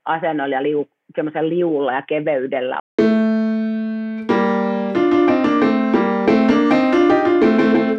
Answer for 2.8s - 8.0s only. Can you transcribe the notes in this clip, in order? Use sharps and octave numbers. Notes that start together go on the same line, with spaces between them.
A3
G3 A#3
D4 F4
D4 F4
C4 D#4
A#3 D4
A3 C4
G3 A#3
A3 C4
A#3 D4
C4 D#4
D4 F4
D#4 G4
D4 F4
A3 C4
A3 C4
A3 C4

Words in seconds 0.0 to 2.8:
asennolla ja liu, semmoisen liulla ja keveydellä